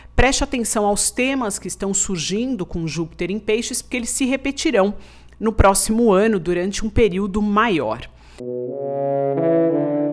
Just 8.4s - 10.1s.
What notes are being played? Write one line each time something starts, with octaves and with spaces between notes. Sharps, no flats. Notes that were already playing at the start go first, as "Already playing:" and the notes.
Already playing: B2
C#3
E3
D3